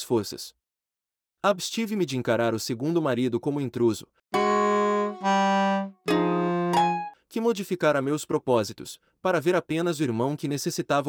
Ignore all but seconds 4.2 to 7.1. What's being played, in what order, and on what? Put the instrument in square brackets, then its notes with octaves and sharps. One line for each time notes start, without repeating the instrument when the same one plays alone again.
[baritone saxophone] G#3 [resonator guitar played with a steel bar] F#4
[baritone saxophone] G3
[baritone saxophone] F3 [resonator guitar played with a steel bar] D#4 G#4
[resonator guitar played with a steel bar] G#5 A#5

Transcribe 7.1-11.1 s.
que modificara meus propósitos, para ver apenas o irmão que necessitava